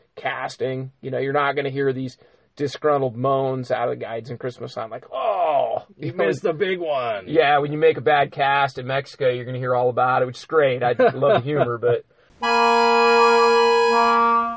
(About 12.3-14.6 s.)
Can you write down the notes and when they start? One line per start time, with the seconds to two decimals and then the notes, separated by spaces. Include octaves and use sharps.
12.43 A#3 A#4 G#5 B5
13.88 A#3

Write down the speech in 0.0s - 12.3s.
casting. You know, you're not going to hear these disgruntled moans out of the guides in Christmas time, like, oh, You missed the big one. yeah, when you make a bad cast in Mexico, you're going to hear all about it, which is great. I love the humor, but